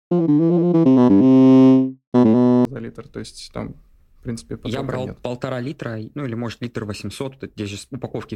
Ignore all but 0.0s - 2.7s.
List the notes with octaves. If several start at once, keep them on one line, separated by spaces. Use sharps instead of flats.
F3
E3
D3
E3
F3
E3
F3
E3
C3
B2
G2
C3
B2
A2
B2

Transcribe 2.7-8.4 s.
за литр. То есть там в принципе, Я брал нет. полтора литра, ну или может литр 800, здесь же упаковки